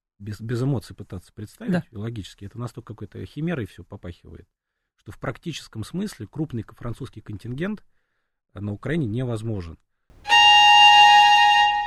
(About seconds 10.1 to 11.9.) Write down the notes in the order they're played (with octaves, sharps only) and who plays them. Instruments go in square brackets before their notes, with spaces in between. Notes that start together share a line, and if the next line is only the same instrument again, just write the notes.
[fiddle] G#5 A#5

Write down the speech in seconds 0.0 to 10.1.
без, без эмоций пытаться представить, да. логически, это настолько какой-то химерой все попахивает, что в практическом смысле крупный французский контингент– на Украине невозможен.